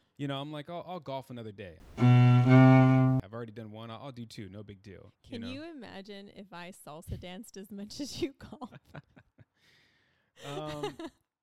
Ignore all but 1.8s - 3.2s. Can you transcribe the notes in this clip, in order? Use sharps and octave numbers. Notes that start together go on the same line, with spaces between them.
B2
C3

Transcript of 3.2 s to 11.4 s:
I've already done one. I'll, I'll do two. No big deal. Can know? you imagine if I salsa danced as much as you golf? um,